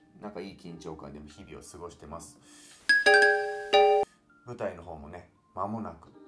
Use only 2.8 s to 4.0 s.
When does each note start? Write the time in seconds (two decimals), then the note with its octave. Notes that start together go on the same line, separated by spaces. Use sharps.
2.89 G#6
3.06 G#4 D5 G5 G#6
3.14 G6
3.22 G#6
3.73 G#4 D5 G5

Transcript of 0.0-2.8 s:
なんかいい緊張感でも日々を過ごしてます。